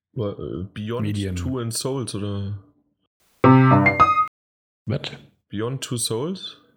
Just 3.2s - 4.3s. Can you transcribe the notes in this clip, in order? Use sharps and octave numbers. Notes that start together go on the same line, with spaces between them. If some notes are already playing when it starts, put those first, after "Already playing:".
C3
G2
C7
D#6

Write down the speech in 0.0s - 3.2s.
Äh, Beyond Medien. Two and Souls oder?